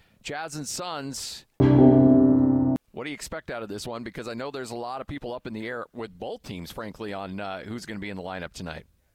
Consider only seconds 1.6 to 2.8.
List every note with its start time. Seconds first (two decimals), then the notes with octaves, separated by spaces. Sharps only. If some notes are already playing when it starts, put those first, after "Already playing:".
Already playing: C2 D4
1.78 C3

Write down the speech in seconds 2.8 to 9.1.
What do you expect out of this one? Because I know there's a lot of people up in the air with both teams, frankly, on uh, who's going to be in the lineup tonight.